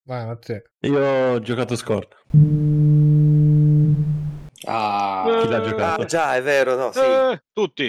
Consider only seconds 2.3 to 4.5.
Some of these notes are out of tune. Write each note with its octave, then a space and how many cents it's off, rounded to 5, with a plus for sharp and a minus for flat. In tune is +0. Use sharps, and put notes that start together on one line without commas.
D3 +35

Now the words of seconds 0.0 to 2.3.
vai a te Io ho giocato Scorta.